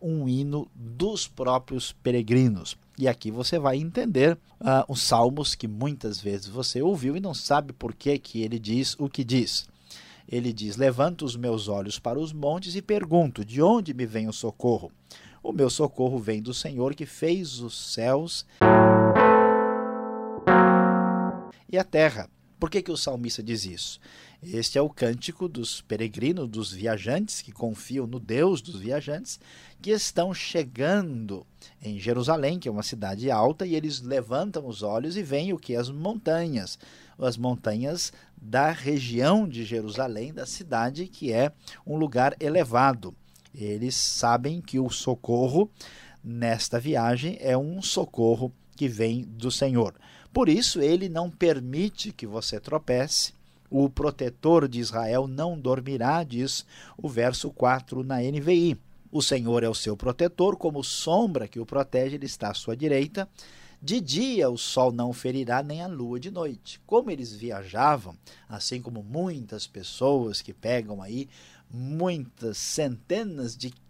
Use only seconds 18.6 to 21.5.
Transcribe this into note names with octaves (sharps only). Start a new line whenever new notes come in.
A2 F#3
A3 C4 A4 B4
F#3 A#3 C4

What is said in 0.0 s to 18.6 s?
um hino dos próprios peregrinos. E aqui você vai entender uh, os salmos que muitas vezes você ouviu e não sabe por que, que ele diz o que diz. Ele diz: Levanto os meus olhos para os montes e pergunto: De onde me vem o socorro? O meu socorro vem do Senhor que fez os céus